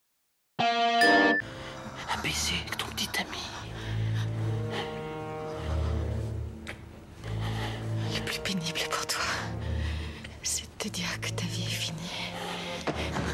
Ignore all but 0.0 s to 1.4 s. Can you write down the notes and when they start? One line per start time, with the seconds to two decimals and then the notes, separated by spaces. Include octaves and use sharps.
0.60 A#3 F5
1.01 G2 D#3 A6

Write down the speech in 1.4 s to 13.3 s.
à baiser avec ton petit ami. Le plus pénible pour toi, c'est de te dire que ta vie est finie.